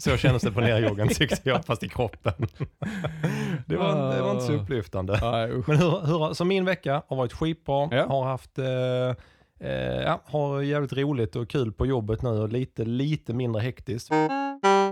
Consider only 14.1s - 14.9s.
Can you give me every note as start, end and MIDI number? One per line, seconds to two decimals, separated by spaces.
14.12 14.28 51
14.29 14.51 61
14.64 14.87 55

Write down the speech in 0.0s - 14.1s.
Så kändes det på nerjoggen tyckte jag, fast i kroppen. det, var, det var inte så upplyftande. Nej, usch. Men hur, hur, så min vecka har varit skitbra. Ja. Har haft eh, eh, ja, har jävligt roligt och kul på jobbet nu och lite, lite mindre hektiskt,